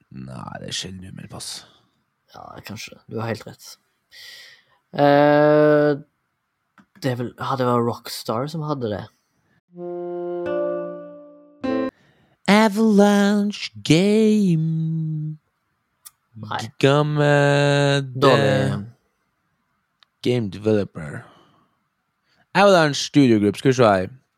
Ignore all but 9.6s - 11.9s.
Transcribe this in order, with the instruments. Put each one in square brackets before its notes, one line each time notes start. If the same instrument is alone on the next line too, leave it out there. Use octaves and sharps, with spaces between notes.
[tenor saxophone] F3
[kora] D4
[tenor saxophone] A2 [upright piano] C4